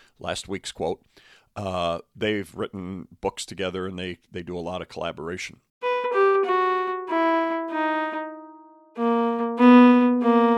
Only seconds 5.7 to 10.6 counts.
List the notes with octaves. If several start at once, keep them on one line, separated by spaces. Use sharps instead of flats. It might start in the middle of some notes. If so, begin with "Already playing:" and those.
B4
G4
F#4
E4
D#4
A#3
B3
A#3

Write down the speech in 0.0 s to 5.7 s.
last week's quote, uh, they've written books together and they they do a lot of collaboration.